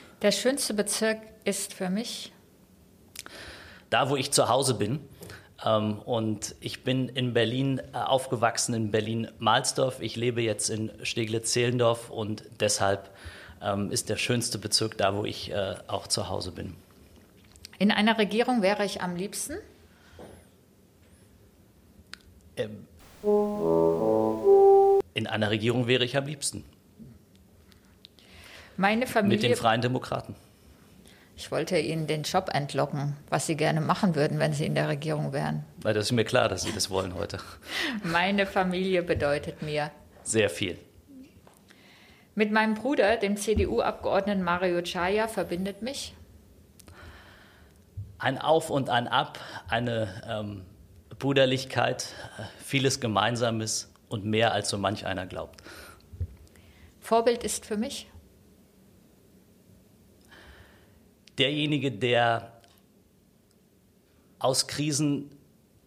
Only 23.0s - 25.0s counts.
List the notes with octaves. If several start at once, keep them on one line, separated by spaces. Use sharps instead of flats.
G#3
E2
A2
G4